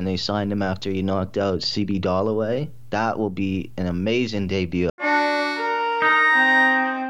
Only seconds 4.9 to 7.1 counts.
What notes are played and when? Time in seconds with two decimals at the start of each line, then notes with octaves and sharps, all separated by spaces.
5.01 D4 F#4
5.57 A#4
6.02 D#4 A#5
6.34 C4